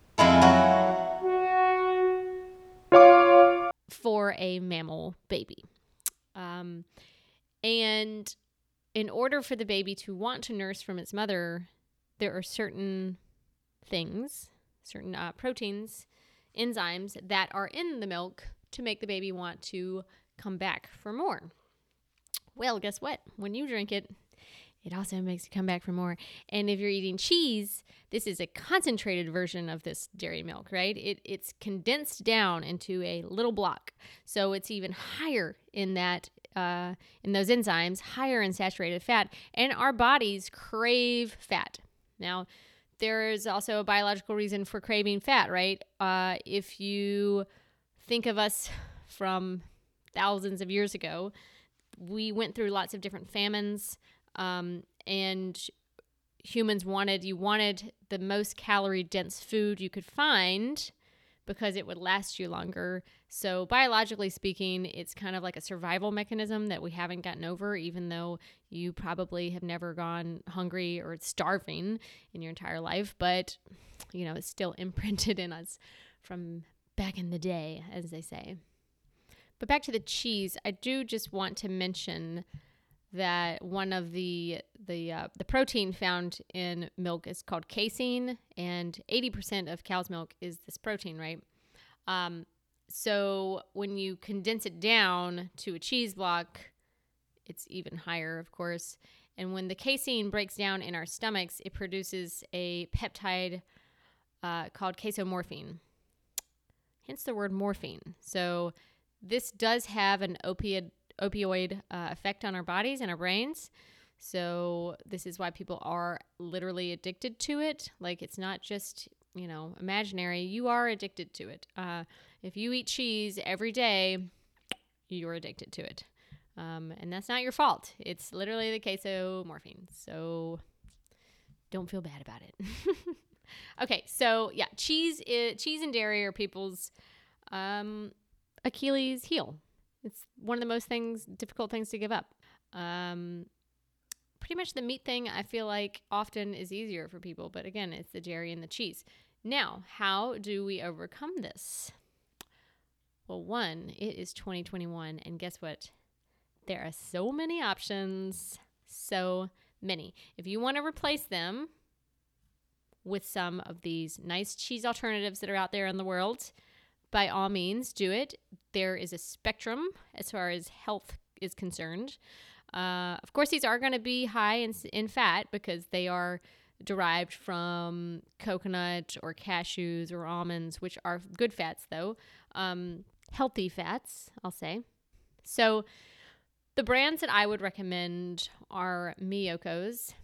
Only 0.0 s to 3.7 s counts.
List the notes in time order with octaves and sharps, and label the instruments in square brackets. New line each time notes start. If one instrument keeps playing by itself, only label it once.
[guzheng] F2 G#3 E4 A4
F#3 F#4
[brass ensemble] F#4
[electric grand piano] F4 C#5 F5 D6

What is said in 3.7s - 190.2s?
for a mammal baby. Um, and in order for the baby to want to nurse from its mother, there are certain things certain uh, proteins, enzymes that are in the milk to make the baby want to come back for more. Well, guess what? When you drink it, it also makes you come back for more. And if you're eating cheese, this is a concentrated version of this dairy milk, right? It, it's condensed down into a little block. So it's even higher in that uh, in those enzymes, higher in saturated fat. And our bodies crave fat. Now, there is also a biological reason for craving fat, right? Uh, if you think of us from thousands of years ago, we went through lots of different famines, um, and humans wanted you wanted the most calorie dense food you could find because it would last you longer. So, biologically speaking, it's kind of like a survival mechanism that we haven't gotten over, even though you probably have never gone hungry or starving in your entire life. But, you know, it's still imprinted in us from back in the day, as they say. But back to the cheese, I do just want to mention that one of the the uh, the protein found in milk is called casein, and 80% of cow's milk is this protein, right? Um, so when you condense it down to a cheese block, it's even higher, of course. And when the casein breaks down in our stomachs, it produces a peptide uh, called casomorphin. Hence the word morphine. So this does have an opiate opioid uh, effect on our bodies and our brains. So this is why people are literally addicted to it. Like it's not just you know imaginary. You are addicted to it. Uh, if you eat cheese every day, you're addicted to it, um, and that's not your fault. It's literally the casomorphin. So don't feel bad about it. okay, so yeah, cheese is, cheese and dairy are people's um, Achilles heel. It's one of the most things difficult things to give up. Um, pretty much the meat thing I feel like often is easier for people, but again, it's the dairy and the cheese. Now, how do we overcome this? Well, one, it is 2021, and guess what? There are so many options, so many. If you want to replace them with some of these nice cheese alternatives that are out there in the world, by all means, do it. There is a spectrum as far as health is concerned. Uh, of course, these are going to be high in, in fat because they are derived from coconut or cashews or almonds, which are good fats, though. Um, healthy fats, I'll say. So, the brands that I would recommend are Miyoko's.